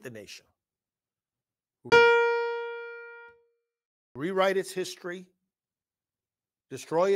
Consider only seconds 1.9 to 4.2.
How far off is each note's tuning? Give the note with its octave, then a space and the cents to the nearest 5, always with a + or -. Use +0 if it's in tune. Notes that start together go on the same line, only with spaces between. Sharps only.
A#4 +10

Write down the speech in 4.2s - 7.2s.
rewrite its history, destroy